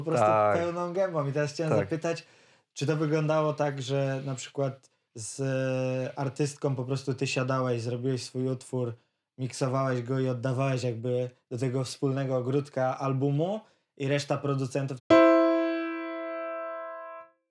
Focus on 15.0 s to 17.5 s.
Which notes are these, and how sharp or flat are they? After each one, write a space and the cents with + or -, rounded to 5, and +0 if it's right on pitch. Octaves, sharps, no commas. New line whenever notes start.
E4 +0 C5 +0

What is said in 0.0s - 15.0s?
prostu Tak. pełną gębą. I teraz chciałem Tak. zapytać, czy to wyglądało tak, że na przykład z e, artystką po prostu ty siadałeś, zrobiłeś swój utwór, miksowałeś go i oddawałeś jakby do tego wspólnego ogródka albumu i reszta producentów